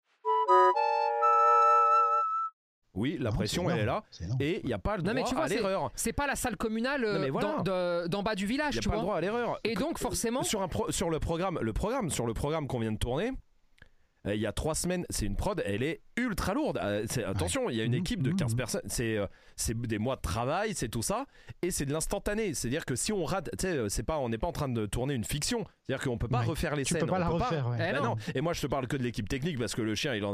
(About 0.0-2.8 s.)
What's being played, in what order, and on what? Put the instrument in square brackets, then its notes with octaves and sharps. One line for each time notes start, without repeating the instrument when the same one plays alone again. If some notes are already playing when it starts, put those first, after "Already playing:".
[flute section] A4 B5
[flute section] F#4 C#5 D#6 [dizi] B5
[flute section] A#4 D5 G#5 [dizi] A5
[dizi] E6